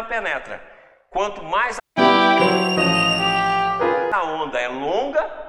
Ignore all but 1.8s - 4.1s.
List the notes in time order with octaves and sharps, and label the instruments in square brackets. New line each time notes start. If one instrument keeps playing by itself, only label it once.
[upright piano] G3 B3 [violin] E4 G4 [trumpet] G5
[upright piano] F#3 C5 [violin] F7
[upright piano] A1 F3 [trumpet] D#5
[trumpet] G4
[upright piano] F4 A#4 B4 [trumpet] G#4